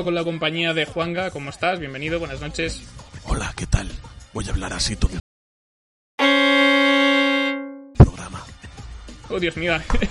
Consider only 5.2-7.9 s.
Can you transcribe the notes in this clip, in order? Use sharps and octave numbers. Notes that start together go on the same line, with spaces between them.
C#4 C5